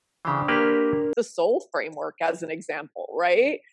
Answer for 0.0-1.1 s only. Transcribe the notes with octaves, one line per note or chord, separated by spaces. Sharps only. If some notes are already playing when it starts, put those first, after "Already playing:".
C#3 E3 D4 G4 C5
A#3 G4 A#4 B4 F6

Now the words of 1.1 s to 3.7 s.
the soul framework as an example right